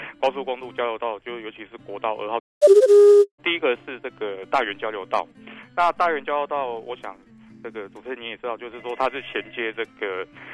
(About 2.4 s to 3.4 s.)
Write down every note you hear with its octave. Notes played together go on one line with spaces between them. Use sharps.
D5
G4
G#4
C5
G#4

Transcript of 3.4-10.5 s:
第一个是这个大园交流道。那大园交流道，我想这个主持人你也知道，就是说它是衔接这个